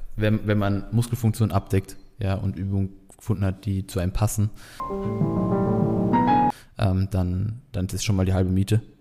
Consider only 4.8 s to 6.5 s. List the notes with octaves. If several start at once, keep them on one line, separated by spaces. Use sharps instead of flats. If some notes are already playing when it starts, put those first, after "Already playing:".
Already playing: C6
G3
A2
E3
B1
G3
A2
E3
B1
B3 A#5
D3 G#5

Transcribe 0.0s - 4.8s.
wenn, wenn man Muskelfunktion abdeckt ja, und Übungen gefunden hat, die zu einem passen,